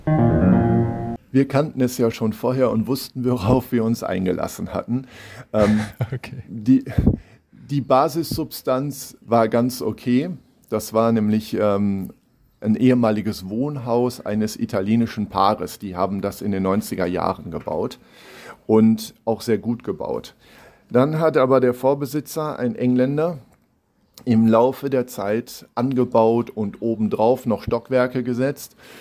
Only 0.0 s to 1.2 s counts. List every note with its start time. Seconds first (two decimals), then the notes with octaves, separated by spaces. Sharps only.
0.07 D#3
0.19 A#2
0.30 E2
0.41 F#2
0.53 A#2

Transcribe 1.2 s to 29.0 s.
Wir kannten es ja schon vorher und wussten, worauf wir uns eingelassen hatten. Ähm, okay. die, die Basissubstanz war ganz okay. Das war nämlich ähm, ein ehemaliges Wohnhaus eines italienischen Paares. Die haben das in den 90er Jahren gebaut und auch sehr gut gebaut. Dann hat aber der Vorbesitzer, ein Engländer, im Laufe der Zeit angebaut und obendrauf noch Stockwerke gesetzt